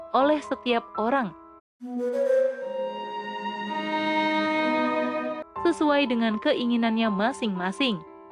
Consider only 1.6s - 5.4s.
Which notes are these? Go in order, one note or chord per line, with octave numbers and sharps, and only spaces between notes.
B3
B4
C#5
C5
G#3 A#5
D#4
B3 D#5